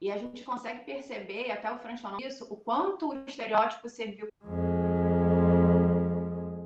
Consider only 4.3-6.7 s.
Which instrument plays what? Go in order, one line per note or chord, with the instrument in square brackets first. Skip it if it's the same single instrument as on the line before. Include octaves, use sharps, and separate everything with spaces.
[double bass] F2 G#3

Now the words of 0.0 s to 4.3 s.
E a gente consegue perceber, até o Franz falou isso, o quanto o estereótipo serviu,